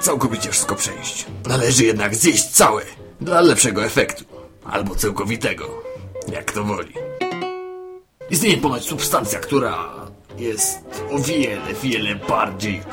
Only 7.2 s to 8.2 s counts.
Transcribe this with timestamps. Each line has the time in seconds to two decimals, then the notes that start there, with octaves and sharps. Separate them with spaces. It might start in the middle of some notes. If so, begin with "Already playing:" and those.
7.21 F#4
7.31 F3
7.41 F#4